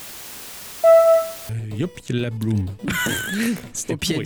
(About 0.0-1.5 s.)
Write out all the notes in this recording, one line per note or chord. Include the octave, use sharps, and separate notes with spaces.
E5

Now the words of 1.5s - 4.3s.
Yop la Bloom. C'était Au pied pourri.